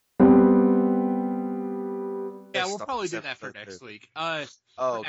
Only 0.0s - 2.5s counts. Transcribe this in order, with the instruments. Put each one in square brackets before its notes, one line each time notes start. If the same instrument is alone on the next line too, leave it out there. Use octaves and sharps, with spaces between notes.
[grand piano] G3 B3 C4